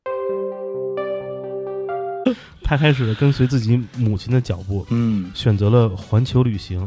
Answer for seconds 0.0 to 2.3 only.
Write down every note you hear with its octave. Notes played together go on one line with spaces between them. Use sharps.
G4 C5
G3
G4
C3
C4 D5
C3
G4
G4
G4 F5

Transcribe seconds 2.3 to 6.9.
他开始了跟随自己母亲的脚步，嗯。选择了环球旅行。